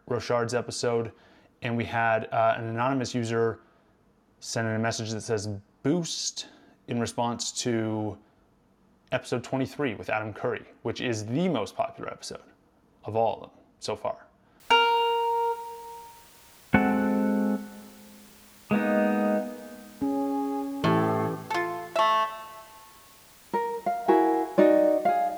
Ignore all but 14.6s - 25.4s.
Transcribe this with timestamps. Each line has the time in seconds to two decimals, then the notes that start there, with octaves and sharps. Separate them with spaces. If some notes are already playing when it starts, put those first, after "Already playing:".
14.70 A#4
16.74 G#3 C4 F#4 A4 F#5
18.71 G#3 A#3 B3 D#4
20.02 C#4 G#4
20.84 A2 E3 G4 A4
21.50 F4 A4
21.96 A3 E5
23.54 A#4
23.86 F5
24.08 E4 F#4 G#4 A#4
24.58 D#4 F#4 D5
25.05 G#4 F5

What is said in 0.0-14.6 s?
Rochard's episode, and we had uh, an anonymous user send in a message that says "boost" in response to episode 23 with Adam Curry, which is the most popular episode of all of them so far.